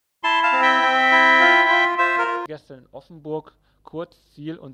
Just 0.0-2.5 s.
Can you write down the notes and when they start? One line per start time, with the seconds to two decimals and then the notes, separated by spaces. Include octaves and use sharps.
0.23 E4 A5 C6
0.43 F5 A5
0.52 C4
0.62 E5 G5
0.82 C4
1.12 E4
1.40 F4
1.69 F4
1.98 F4 C5 E5
2.18 A#4
2.27 F4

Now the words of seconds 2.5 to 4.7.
gestern in Offenburg kurz Ziel und